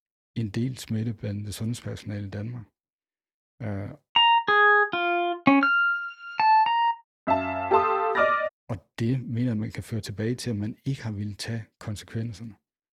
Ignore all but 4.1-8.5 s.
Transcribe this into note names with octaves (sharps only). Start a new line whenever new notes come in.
A#5
G#4
F4
C#4
F6
A5
A#5
F#2 E5 F5 A5
G4 A4 F5 A5 C6 D#6
D5 D#5 D6 F6 A6 A#6